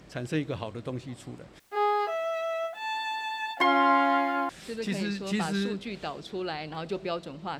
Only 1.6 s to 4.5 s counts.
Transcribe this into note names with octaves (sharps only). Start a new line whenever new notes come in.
G#4
E5
A5
C#4 F4 F5 C6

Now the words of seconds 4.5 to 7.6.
是不是可以说把数据导出来，然后就标准化？